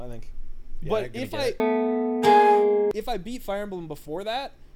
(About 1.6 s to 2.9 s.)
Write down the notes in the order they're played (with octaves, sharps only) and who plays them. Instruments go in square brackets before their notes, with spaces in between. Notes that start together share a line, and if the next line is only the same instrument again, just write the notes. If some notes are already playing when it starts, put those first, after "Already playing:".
Already playing: [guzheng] A3 B3
[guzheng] G#3 A#3 [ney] G#5